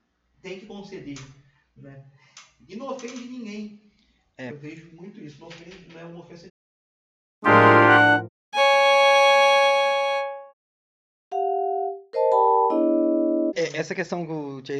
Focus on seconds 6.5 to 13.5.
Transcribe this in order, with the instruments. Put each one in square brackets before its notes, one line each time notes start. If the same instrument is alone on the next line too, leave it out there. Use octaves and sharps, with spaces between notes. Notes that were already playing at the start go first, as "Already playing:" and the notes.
[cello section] A2 F3 A#4 [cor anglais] G#3 [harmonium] D4 [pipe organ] F4 G4
[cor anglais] F#5
[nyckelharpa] C#5 G#5
[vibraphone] G4 F5 F#5
A#4 C5 D#5 A5
G4 A#4 D5 G5 A5 B5
B3 D4 E4 G#4 C#5 D#5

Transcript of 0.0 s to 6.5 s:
tem que conceder. Né? E não ofende ninguém. É. Eu vejo muito isso, não, ofende, não é uma ofensa